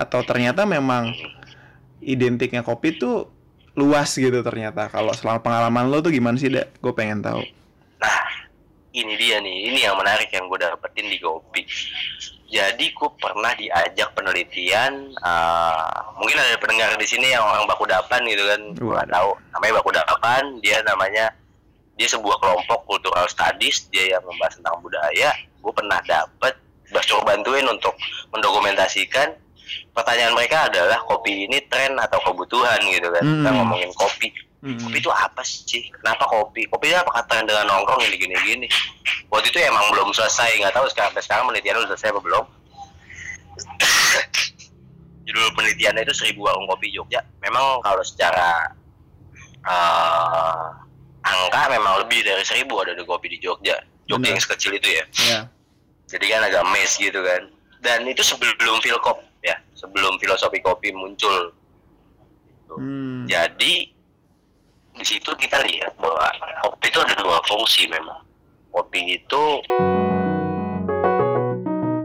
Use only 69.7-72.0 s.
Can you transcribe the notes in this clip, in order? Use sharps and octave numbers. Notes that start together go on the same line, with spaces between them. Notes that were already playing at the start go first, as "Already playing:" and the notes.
Already playing: F#4 B4
F#2
G#3
F#2
D#3
F#2
G#3
F#2
F#3 G#4 C#5
F#3 F#4 B4
B2 G#4 C#5
B2 F#4 B4
F#3
F#3 D#4
B2 D#4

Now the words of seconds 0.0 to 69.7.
Atau ternyata memang identiknya kopi tuh luas gitu ternyata. Kalau selama pengalaman lo tuh gimana sih, Dak? Gue pengen tahu. Nah, ini dia nih, ini yang menarik yang gue dapetin di kopi. Jadi gue pernah diajak penelitian, eh, mungkin ada pendengar di sini yang orang baku dapan gitu kan, gue tahu. Namanya baku dapan, dia namanya dia sebuah kelompok cultural studies, dia yang membahas tentang budaya. Gue pernah dapet, suruh bantuin untuk mendokumentasikan. Pertanyaan mereka adalah kopi ini tren atau kebutuhan gitu kan. Kita Hmm. ngomongin kopi. Hmm. Kopi itu apa sih? Kenapa kopi? Kopi itu apa kata dengan nongkrong gini gini gini? Waktu itu emang belum selesai, nggak tahu sekarang sampai sekarang penelitian udah selesai apa belum? Judul penelitiannya itu seribu warung kopi Jogja. Memang kalau secara eh, angka memang lebih dari seribu ada di kopi di Jogja. Jogja yang sekecil itu ya. Ya. Jadi kan agak mes gitu kan. Dan itu sebelum Philkop ya, sebelum filosofi kopi muncul. Hmm. Jadi di situ kita lihat bahwa kopi itu ada dua fungsi memang. Kopi itu